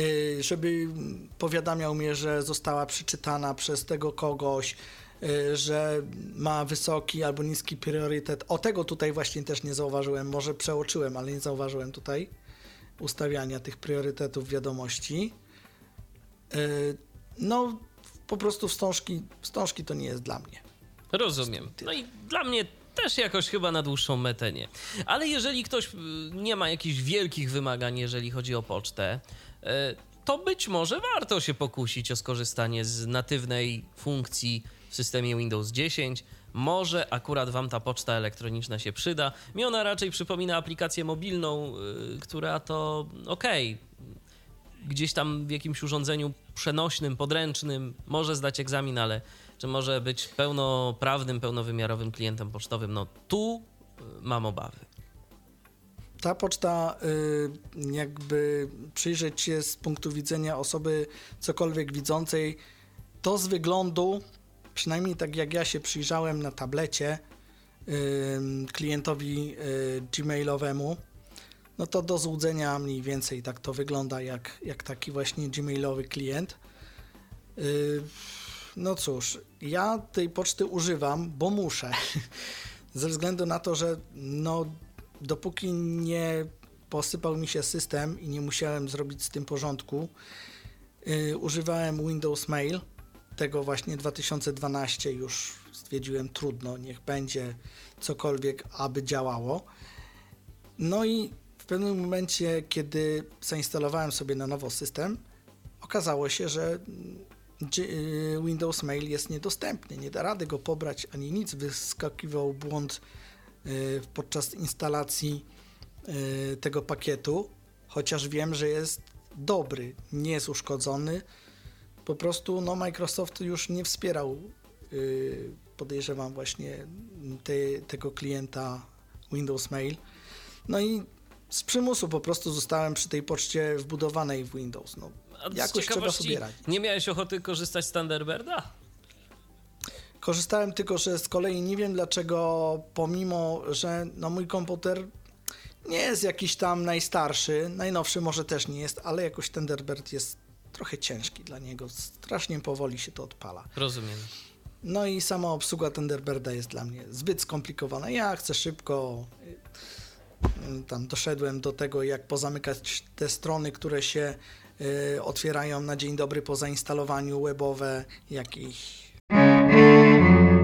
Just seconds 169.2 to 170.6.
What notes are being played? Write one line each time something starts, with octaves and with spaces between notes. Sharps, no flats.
C#3 G#3
D3 A3
F2 F#3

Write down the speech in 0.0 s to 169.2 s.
żeby powiadamiał mnie, że została przeczytana przez tego kogoś, że ma wysoki albo niski priorytet. O tego tutaj właśnie też nie zauważyłem, może przeoczyłem, ale nie zauważyłem tutaj ustawiania tych priorytetów wiadomości. No, po prostu wstążki, wstążki to nie jest dla mnie. Rozumiem. No i dla mnie też jakoś chyba na dłuższą metę nie. Ale jeżeli ktoś y, nie ma jakichś wielkich wymagań, jeżeli chodzi o pocztę, y, to być może warto się pokusić o skorzystanie z natywnej funkcji w systemie Windows 10. Może akurat Wam ta poczta elektroniczna się przyda. Mi ona raczej przypomina aplikację mobilną, y, która to okej. Okay, gdzieś tam w jakimś urządzeniu przenośnym, podręcznym może zdać egzamin, ale czy może być pełnoprawnym, pełnowymiarowym klientem pocztowym? No tu y, mam obawy. Ta poczta, y, jakby przyjrzeć się z punktu widzenia osoby cokolwiek widzącej, to z wyglądu, przynajmniej tak jak ja się przyjrzałem na tablecie klientowi y, gmailowemu, no to do złudzenia mniej więcej tak to wygląda jak, jak taki właśnie gmailowy klient. No cóż, ja tej poczty używam, bo muszę. Ze względu na to, że no, dopóki nie posypał mi się system i nie musiałem zrobić z tym porządku, yy, używałem Windows Mail, tego właśnie 2012 już stwierdziłem trudno, niech będzie cokolwiek, aby działało. No i w pewnym momencie, kiedy zainstalowałem sobie na nowo system, okazało się, że Y, Windows Mail jest niedostępny, nie da rady go pobrać ani nic. Wyskakiwał błąd y, podczas instalacji y, tego pakietu, chociaż wiem, że jest dobry, nie jest uszkodzony. Po prostu no, Microsoft już nie wspierał, podejrzewam, właśnie te, tego klienta Windows Mail. No i z przymusu po prostu zostałem przy tej poczcie wbudowanej w Windows. No, jakoś trzeba sobie radzić. Nie miałeś ochoty korzystać z Thunderbirda? Korzystałem tylko, że z kolei nie wiem dlaczego, pomimo, że no, mój komputer nie jest jakiś tam najstarszy, najnowszy może też nie jest, ale jakoś Thunderbird jest trochę ciężki dla niego. Strasznie powoli się to odpala. Rozumiem. No i sama obsługa Thunderbirda jest dla mnie zbyt skomplikowana. Ja chcę szybko tam doszedłem do tego, jak pozamykać te strony, które się y, otwierają na dzień dobry po zainstalowaniu, webowe, jakieś.